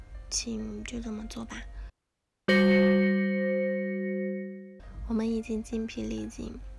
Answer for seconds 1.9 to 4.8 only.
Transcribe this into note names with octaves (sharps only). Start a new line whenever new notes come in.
G3 F#4 C5 A#6 C#7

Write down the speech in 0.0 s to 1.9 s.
请就这么做吧。